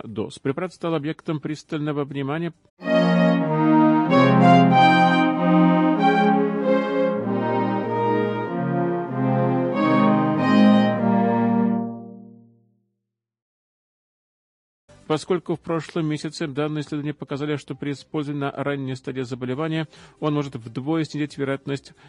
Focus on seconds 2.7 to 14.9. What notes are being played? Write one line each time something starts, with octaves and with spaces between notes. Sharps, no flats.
F3 A#3 C#4 D#5
D#3 A#3 D#4
C3 F3 G#3 C4 C#5
F5
F3 C4 D#4 G5
F3 C4 D#4
F3 G#3 C#4 G5
F3 G#3 C#4 C5
A#2 G3 C4 D#4
A#2 G#3 D#4 A#4
C#3 F3 A#3
C3 F3 G#3 C4
C3 D#3 G#3 C4 D#4 C#5
A#2 G#3 C4 D#5
A#2 G3 A#3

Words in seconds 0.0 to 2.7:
доз. Препарат стал объектом пристального внимания,